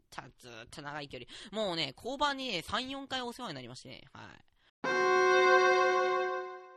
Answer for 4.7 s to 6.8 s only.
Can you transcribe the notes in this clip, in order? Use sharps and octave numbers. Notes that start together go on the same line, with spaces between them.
F#4 C5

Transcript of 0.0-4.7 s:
た、ずっと長い距離。もうね、交番にね、3、4回お世話になりましてね、はい。